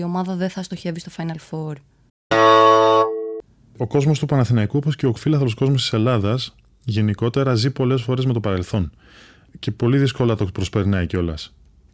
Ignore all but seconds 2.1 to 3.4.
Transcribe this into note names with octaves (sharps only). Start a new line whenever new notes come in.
A2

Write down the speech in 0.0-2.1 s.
ομάδα δεν θα στοχεύει στο Final Four;